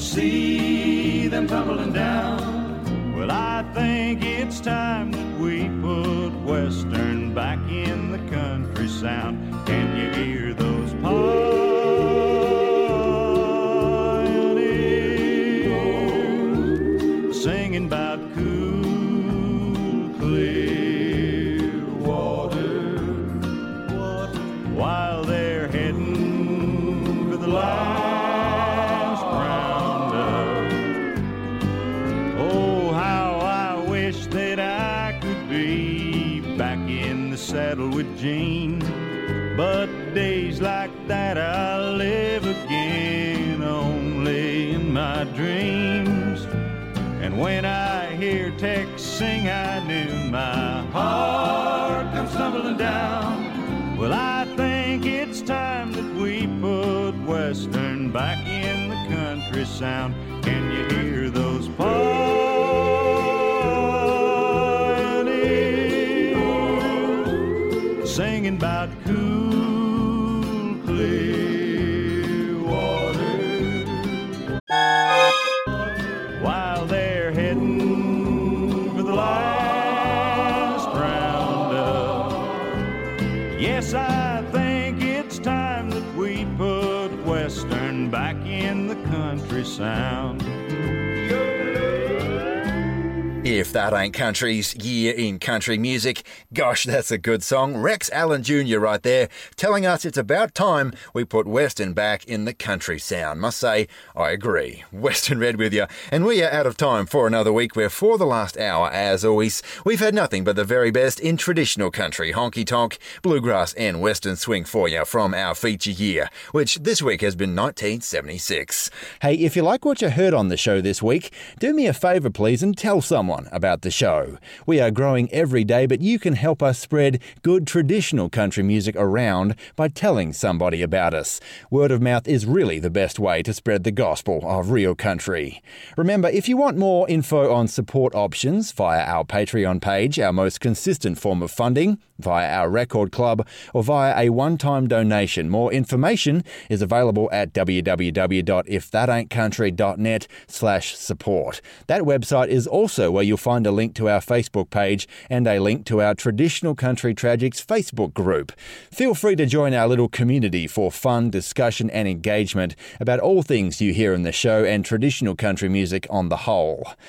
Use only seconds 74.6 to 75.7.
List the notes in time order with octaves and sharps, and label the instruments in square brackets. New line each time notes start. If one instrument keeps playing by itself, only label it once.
[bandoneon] D#3 F#5 A5 [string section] G#6
[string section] C5 D#6 G#6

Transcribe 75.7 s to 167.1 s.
while they're heading for the last roundup. Yes, I think it's time that we put Western back in the country sound. If that ain't country's year in country music, gosh, that's a good song. Rex Allen Jr. right there, telling us it's about time we put Western back in the country sound. Must say, I agree. Western Red with you. And we are out of time for another week where for the last hour, as always, we've had nothing but the very best in traditional country, honky tonk, bluegrass and western swing for you from our feature year, which this week has been 1976. Hey, if you like what you heard on the show this week, do me a favour please and tell someone about the show. We are growing every day, but you can help us spread good traditional country music around by telling somebody about us. Word of mouth is really the best way to spread the gospel of real country. Remember, if you want more info on support options via our Patreon page, our most consistent form of funding, via our record club, or via a one time donation, more information is available at www.ifthataintcountry.net slash support. That website is also where you'll find a link to our Facebook page and a link to our Traditional Country Tragics Facebook group. Feel free to join our little community for fun, discussion, and engagement about all things you hear in the show and traditional country music on the whole.